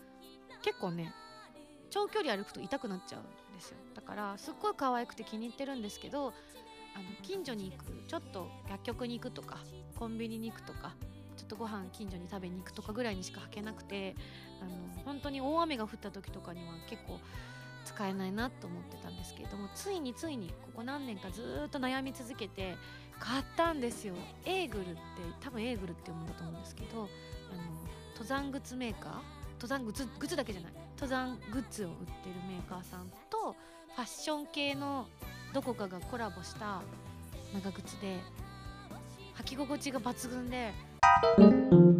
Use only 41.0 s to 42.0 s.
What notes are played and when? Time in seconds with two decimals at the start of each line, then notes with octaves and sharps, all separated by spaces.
41.03 F5 G5 A#5 B5 D#6
41.23 A#4 E5
41.38 G3 A3 G#4 D#5
41.51 C4
41.72 D#3 F3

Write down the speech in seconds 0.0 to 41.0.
結構ね長距離歩くと痛くなっちゃうんですよ。だからすっごい可愛くて気に入ってるんですけどあの近所に行くちょっと薬局に行くとかコンビニに行くとかちょっとご飯近所に食べに行くとかぐらいにしか履けなくてあの本当に大雨が降った時とかには結構使えないなと思ってたんですけれどもついについにここ何年かずっと悩み続けて買ったんですよ。エーグルって多分エーグルって読むんだと思うんですけどあの登山靴メーカー登山靴靴だけじゃない登山グッズを売ってるメーカーさんとファッション系のどこかがコラボした長靴で履き心地が抜群で